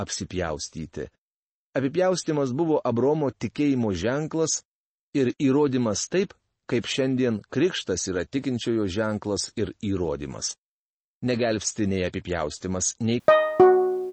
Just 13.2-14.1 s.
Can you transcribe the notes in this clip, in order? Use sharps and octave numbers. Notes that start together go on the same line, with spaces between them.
D#5
F#4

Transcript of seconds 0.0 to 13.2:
apsipjaustyti. Apipjaustimas buvo Abromo tikėjimo ženklas ir įrodymas taip, kaip šiandien krikštas yra tikinčiojo ženklas ir įrodymas. Negelbsti nei apipjaustimas, nei